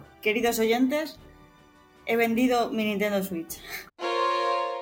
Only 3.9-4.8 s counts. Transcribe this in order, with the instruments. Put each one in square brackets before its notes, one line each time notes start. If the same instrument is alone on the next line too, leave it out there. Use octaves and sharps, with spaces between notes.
[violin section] F4 A#4 C5 C#5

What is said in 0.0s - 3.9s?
queridos oyentes, he vendido mi Nintendo Switch.